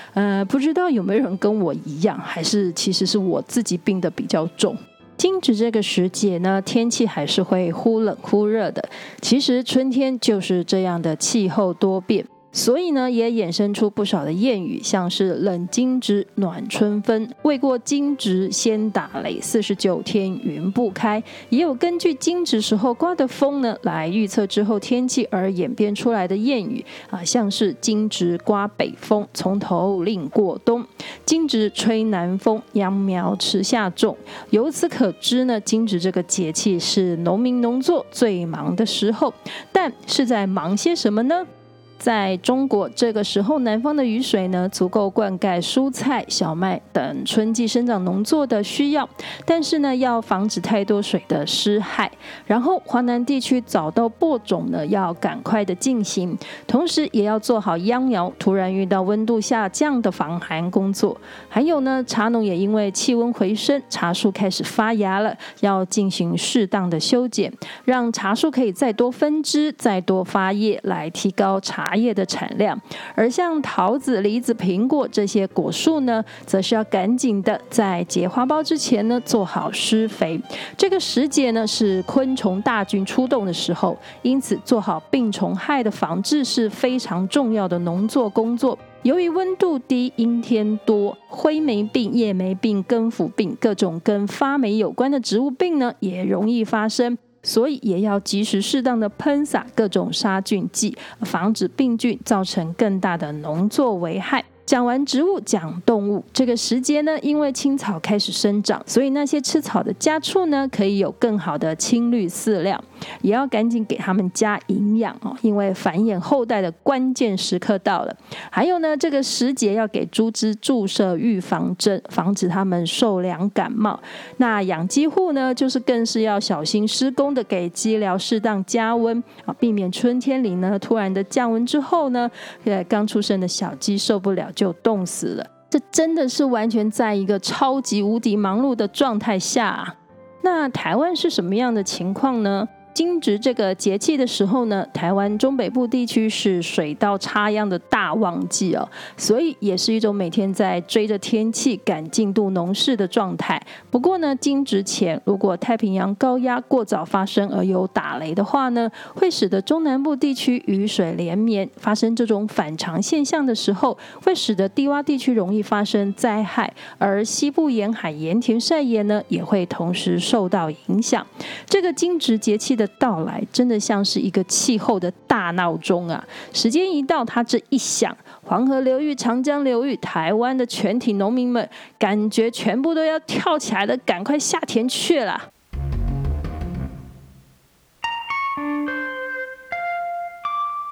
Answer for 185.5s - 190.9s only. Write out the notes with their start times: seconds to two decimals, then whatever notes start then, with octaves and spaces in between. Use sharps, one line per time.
185.73 C#2
185.92 F#1
186.08 C#3
186.25 D2
186.44 D#2
186.61 F3
186.74 C2
188.04 A#5
188.30 C#6
188.57 D4
188.88 C5
189.72 F5
190.45 D6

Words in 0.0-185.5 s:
呃，不知道有没有人跟。跟我一样，还是其实是我自己病的比较重。惊蛰这个时节呢，天气还是会忽冷忽热的。其实春天就是这样的气候多变。所以呢，也衍生出不少的谚语，像是“冷惊蛰，暖春分”，未过惊蛰先打雷，四十九天云不开。也有根据惊蛰时候刮的风呢，来预测之后天气而演变出来的谚语啊，像是“惊蛰刮北风，从头令过冬；惊蛰吹南风，秧苗迟下种。”由此可知呢，惊蛰这个节气是农民农作最忙的时候，但是在忙些什么呢？在中国这个时候，南方的雨水呢足够灌溉蔬菜、小麦等春季生长农作的需要，但是呢要防止太多水的湿害。然后华南地区找到播种呢要赶快的进行，同时也要做好秧苗突然遇到温度下降的防寒工作。还有呢，茶农也因为气温回升，茶树开始发芽了，要进行适当的修剪，让茶树可以再多分枝、再多发叶，来提高茶。茶叶的产量，而像桃子、梨子、苹果这些果树呢，则是要赶紧的在结花苞之前呢做好施肥。这个时节呢是昆虫大军出动的时候，因此做好病虫害的防治是非常重要的农作工作。由于温度低、阴天多，灰霉病、叶霉病、根腐病，各种跟发霉有关的植物病呢，也容易发生。所以也要及时适当的喷洒各种杀菌剂，防止病菌造成更大的农作危害。讲完植物，讲动物。这个时节呢，因为青草开始生长，所以那些吃草的家畜呢，可以有更好的青绿饲料，也要赶紧给他们加营养哦，因为繁衍后代的关键时刻到了。还有呢，这个时节要给猪只注射预防针，防止它们受凉感冒。那养鸡户呢，就是更是要小心施工的，给鸡寮适当加温啊，避免春天里呢突然的降温之后呢，呃，刚出生的小鸡受不了。就冻死了，这真的是完全在一个超级无敌忙碌的状态下。那台湾是什么样的情况呢？惊蛰这个节气的时候呢，台湾中北部地区是水稻插秧的大旺季哦，所以也是一种每天在追着天气赶进度农事的状态。不过呢，惊蛰前如果太平洋高压过早发生而有打雷的话呢，会使得中南部地区雨水连绵，发生这种反常现象的时候，会使得低洼地区容易发生灾害，而西部沿海盐田晒盐呢，也会同时受到影响。这个惊蛰节气的。的到来真的像是一个气候的大闹钟啊！时间一到，它这一响，黄河流域、长江流域、台湾的全体农民们，感觉全部都要跳起来了，赶快下田去了。